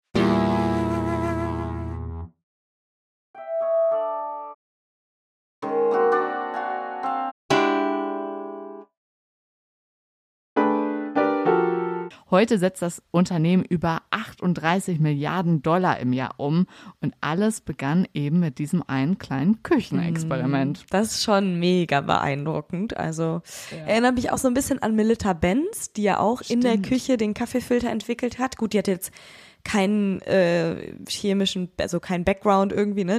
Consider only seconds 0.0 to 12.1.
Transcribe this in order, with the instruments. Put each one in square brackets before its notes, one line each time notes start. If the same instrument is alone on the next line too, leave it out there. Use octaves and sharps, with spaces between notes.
[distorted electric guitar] E2 [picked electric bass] A#2 [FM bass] G3 [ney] E4
[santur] E5 G5
C#5 D#5 E5
D4 A4 D5 A5
[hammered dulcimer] D#3 G#3 C#4
A#3 C4 F#4
D4 F#4 D5
F#4 F5 G#5
C4 F5
[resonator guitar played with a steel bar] G#3 D4 E4 F#4 G4
[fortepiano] A3 D4 G#4 B4 G5 B5
D4 G4 A#4 B4 D5
F3 F#4 G4 A4 A#4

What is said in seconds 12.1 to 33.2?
Heute setzt das Unternehmen über 38 Milliarden Dollar im Jahr um und alles begann eben mit diesem einen kleinen Küchenexperiment. Das ist schon mega beeindruckend. Also ja. erinnert mich auch so ein bisschen an Melita Benz, die ja auch Stimmt. in der Küche den Kaffeefilter entwickelt hat. Gut, die hat jetzt keinen äh, chemischen, also keinen Background irgendwie, ne?